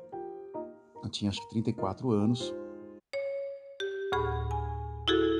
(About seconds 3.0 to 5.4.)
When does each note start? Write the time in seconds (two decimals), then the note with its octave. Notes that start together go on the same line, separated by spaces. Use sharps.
3.13 C#5
3.80 G4
4.12 D2 A2 G#4 B5
4.51 G#5
5.08 E4 F#4 G#4 A4